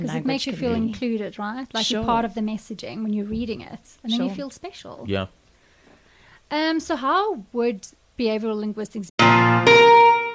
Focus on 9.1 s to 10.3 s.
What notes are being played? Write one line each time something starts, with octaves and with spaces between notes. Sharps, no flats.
A#2 F3
A#4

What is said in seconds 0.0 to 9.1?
Because language it makes you can feel be. included, right? Like you're part of the messaging when you're reading it, and then you feel special. Yeah. Um, so how would behavioral linguistics